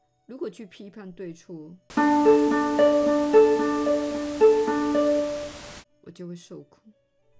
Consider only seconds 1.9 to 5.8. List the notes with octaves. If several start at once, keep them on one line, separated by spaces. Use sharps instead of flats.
D4
A4
D4
D5
D4
A4
D4
D5
D4
A4
D4
D5